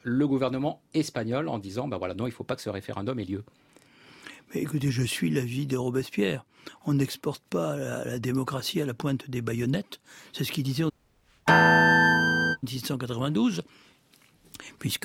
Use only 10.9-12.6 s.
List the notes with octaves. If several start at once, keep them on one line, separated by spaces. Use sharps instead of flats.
E2 A2 B3 A5 G6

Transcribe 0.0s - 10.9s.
le gouvernement espagnol en disant, ben voilà, non, il ne faut pas que ce référendum ait lieu? Écoutez, je suis l'avis de Robespierre. On n'exporte pas la, démocratie à la pointe des baïonnettes. C'est ce qu'il disait en